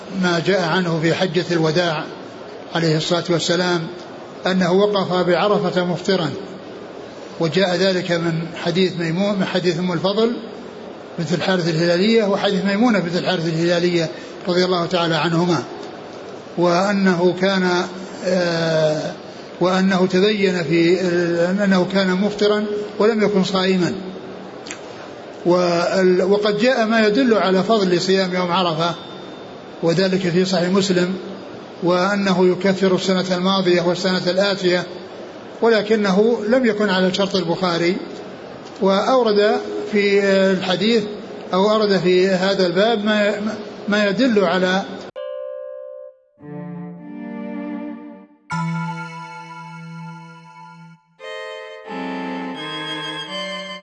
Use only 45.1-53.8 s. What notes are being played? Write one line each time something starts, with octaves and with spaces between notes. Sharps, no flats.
C5 D5
D3 F3
G3 A#3 D4
E3 A5 B5 F6 C#7
A4 C5 D#5
F#3 G#3 C4 E4 A4
D#3 D#4 A4 C5 G#6
F#3 D5 C6 G6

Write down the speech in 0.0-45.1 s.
ما جاء عنه في حجة الوداع عليه الصلاة والسلام أنه وقف بعرفة مفطرا. وجاء ذلك من حديث ميمون من حديث أم الفضل بنت الحارث الهلالية وحديث ميمونة بنت الحارث الهلالية رضي الله تعالى عنهما. وأنه كان آه وأنه تبين في أنه كان مفطرا ولم يكن صائما. وقد جاء ما يدل على فضل صيام يوم عرفة وذلك في صحيح مسلم وأنه يكفر السنة الماضية والسنة الآتية ولكنه لم يكن على شرط البخاري وأورد في الحديث أو أورد في هذا الباب ما ما يدل على